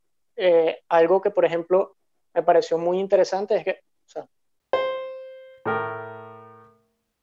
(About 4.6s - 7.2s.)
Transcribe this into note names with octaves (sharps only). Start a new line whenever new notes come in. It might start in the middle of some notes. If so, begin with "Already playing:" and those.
C5
A2 A3 A#4 G5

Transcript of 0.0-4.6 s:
Eh, algo que, por ejemplo, me pareció muy interesante es que o sea,